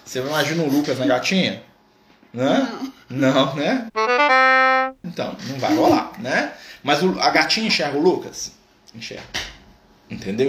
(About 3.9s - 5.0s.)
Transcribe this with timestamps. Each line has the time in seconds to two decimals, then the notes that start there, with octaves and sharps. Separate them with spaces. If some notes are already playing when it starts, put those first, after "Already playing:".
3.96 A3
4.07 B3
4.18 D4
4.29 C4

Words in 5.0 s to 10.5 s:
Então, não vai rolar, né? Mas o, a gatinha enxerga o Lucas? Enxerga. Entendeu?